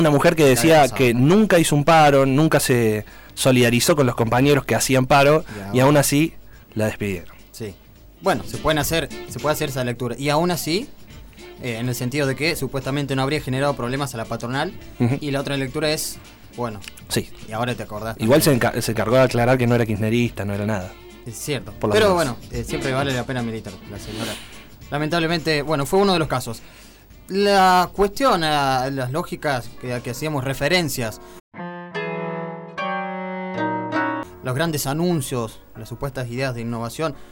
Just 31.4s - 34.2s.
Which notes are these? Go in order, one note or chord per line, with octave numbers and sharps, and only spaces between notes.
F3
E3 F#3 G#4 G#5 A5
F#3 C#5 D5 G5
A#2 D#4
C#4 D#4 E4 F#4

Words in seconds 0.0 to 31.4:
Una mujer que decía que nunca hizo un paro, nunca se solidarizó con los compañeros que hacían paro y aún así la despidieron. Bueno, se pueden hacer, se puede hacer esa lectura. Y aún así, eh, en el sentido de que supuestamente no habría generado problemas a la patronal. Y la otra lectura es, bueno. Sí. Y ahora te acordás. Igual se, encargó de aclarar que no era kirchnerista, no era nada. Es cierto. Pero bueno, eh, siempre vale la pena militar, la señora. Lamentablemente, bueno, fue uno de los casos. La cuestión, las lógicas que, que hacíamos referencias,